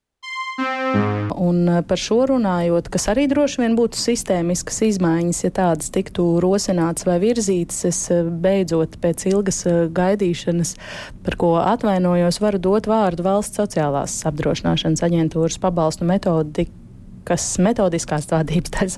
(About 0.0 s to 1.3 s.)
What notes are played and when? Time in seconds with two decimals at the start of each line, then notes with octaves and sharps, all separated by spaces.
0.23 C6
0.58 C4
0.94 G#2